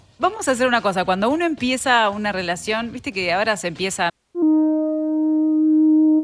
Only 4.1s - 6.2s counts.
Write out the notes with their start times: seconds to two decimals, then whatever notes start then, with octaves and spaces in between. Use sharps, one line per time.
4.34 F4
4.42 D#4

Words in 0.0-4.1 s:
vamos a hacer una cosa, cuando uno empieza una relación, viste que ahora se empieza,